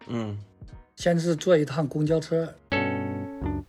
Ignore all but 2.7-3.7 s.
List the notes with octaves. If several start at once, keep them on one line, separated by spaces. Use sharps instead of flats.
G2 B2 C#4 A4
C#2 F#2 D4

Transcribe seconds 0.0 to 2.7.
嗯。先是坐一趟公交车